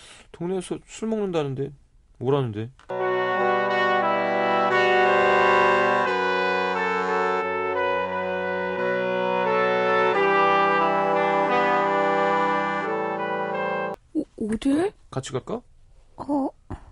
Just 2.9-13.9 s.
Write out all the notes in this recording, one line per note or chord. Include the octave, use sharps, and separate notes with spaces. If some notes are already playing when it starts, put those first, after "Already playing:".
Already playing: B2 F#3
F#4
B2 G3
F#4
E4
B2 G3 F#4
C5
F#2 F#3 B4
A4
A4
F#2 F#3
B4
B4
B2 F#3 B4
A4
G2 E3 G3 G4
E4
D4
G2 E3 G3 B3
D4
A2 E3 G3 A4
B4
C5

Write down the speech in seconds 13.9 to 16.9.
오, 어딜? 같이 갈까? 어,